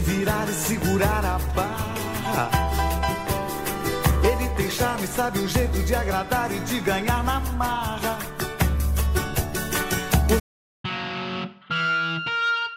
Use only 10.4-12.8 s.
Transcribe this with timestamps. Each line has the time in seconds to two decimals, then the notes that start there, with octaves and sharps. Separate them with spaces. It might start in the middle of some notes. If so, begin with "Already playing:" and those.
10.85 F#3 A#3
11.71 E3 F6
12.27 A#4